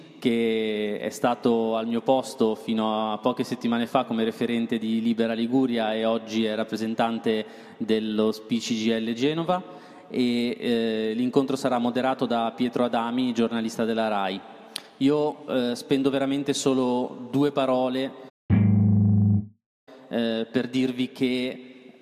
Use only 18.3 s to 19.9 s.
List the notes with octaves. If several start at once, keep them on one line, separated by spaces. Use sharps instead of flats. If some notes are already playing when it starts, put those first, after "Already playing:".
G#2 F#3 A#3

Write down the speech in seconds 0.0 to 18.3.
che è stato al mio posto fino a poche settimane fa come referente di Libera Liguria e oggi è rappresentante dello SPCGL Genova e eh, l'incontro sarà moderato da Pietro Adami, giornalista della RAI. Io eh, spendo veramente solo due parole